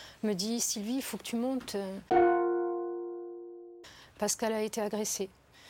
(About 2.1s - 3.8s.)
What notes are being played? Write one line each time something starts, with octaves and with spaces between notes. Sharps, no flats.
F4 A#4 F#5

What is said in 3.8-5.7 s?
Pascal a été agressé.